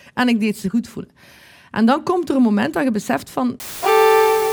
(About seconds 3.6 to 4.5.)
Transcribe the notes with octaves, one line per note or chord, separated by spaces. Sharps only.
G4 A4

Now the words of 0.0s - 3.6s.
En ik deed ze goed voelen. En dan komt er een moment dat je beseft van...